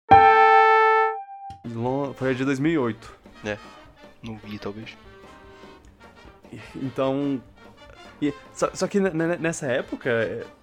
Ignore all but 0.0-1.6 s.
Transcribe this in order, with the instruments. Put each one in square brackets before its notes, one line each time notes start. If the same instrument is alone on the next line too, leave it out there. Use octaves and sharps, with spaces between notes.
[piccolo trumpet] A4 [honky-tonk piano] G5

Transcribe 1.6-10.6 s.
Foi a de 2008. É, não vi talvez. Então. E, só, só, que nessa época,